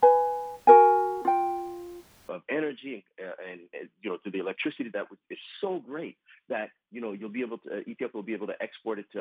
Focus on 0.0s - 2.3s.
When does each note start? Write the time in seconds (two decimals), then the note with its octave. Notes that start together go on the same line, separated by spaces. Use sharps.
0.02 B4 G#5 B5
0.67 F#4 A#4 G#5
1.25 F4 G5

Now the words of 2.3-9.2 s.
of energy and, and, and, you know, to the electricity that is so great that, you know, you'll be able to, Ethiopia will be able to export it to